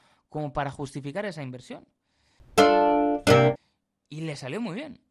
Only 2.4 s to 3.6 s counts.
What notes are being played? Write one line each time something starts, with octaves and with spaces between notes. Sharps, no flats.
D4 F4 A4
C3 A#3 D4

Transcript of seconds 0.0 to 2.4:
como para justificar esa inversión.